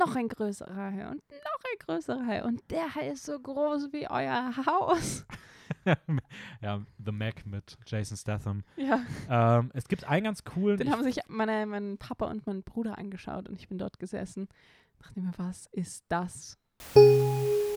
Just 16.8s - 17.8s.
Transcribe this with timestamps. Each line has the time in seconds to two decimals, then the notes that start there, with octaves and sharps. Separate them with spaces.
16.96 C3 G#4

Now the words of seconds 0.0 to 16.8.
noch ein größerer Hai und noch ein größerer Hai und der Hai ist so groß wie euer Haus. ja, The Mac mit Jason Statham. Ja, Ähm, es gibt einen ganz coolen. den haben sich meine, mein Papa und mein Bruder angeschaut und ich bin dort gesessen. Dachte mir, was ist das?